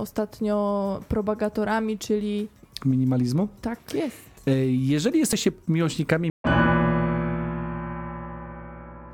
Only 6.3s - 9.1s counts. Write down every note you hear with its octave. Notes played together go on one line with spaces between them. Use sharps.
B1 A#2 E3 F#6